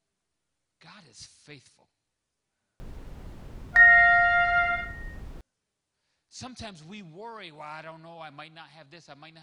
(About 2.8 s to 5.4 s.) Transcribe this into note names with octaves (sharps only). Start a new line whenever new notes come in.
F5 A#6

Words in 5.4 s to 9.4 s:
Sometimes we worry, well, I don't know, I might not have this, I might not